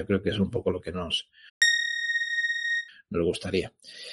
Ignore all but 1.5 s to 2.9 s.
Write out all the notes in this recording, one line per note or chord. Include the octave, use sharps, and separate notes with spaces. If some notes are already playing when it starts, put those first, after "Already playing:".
A#6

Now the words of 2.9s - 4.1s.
nos gustaría.